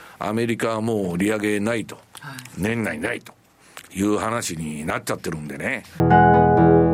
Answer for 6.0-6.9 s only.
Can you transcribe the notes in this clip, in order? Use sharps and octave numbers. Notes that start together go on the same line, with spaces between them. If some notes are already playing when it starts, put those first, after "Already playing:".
Already playing: E2 B2 B3
G#3 F#5
B3
E2